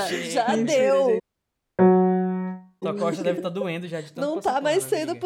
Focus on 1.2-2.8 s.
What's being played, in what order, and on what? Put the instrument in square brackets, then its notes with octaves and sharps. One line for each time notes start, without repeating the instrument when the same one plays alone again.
[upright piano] F#3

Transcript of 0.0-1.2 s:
chega. Já Mentira, deu. gente.